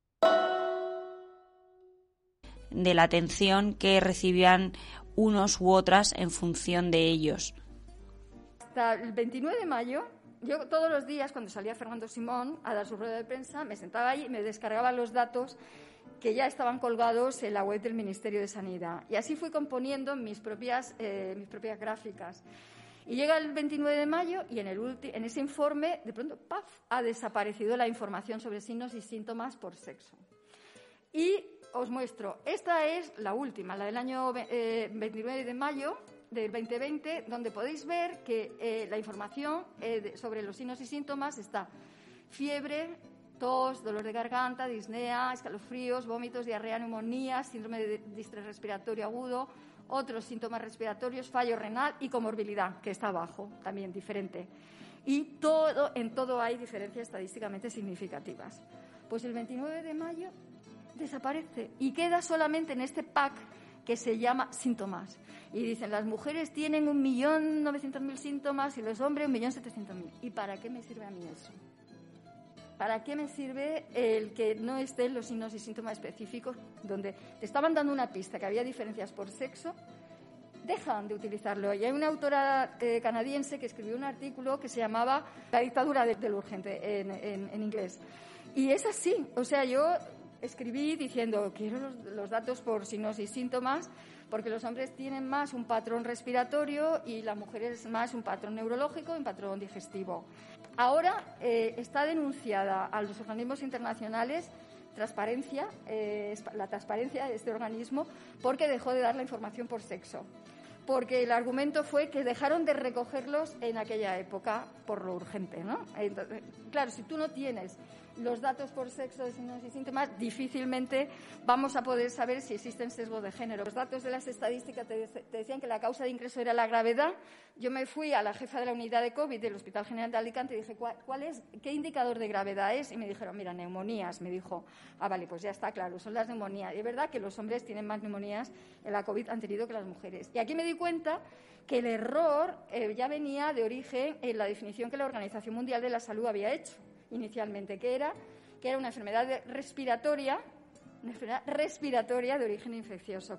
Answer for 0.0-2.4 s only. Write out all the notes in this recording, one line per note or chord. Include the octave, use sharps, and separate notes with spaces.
F#4 E5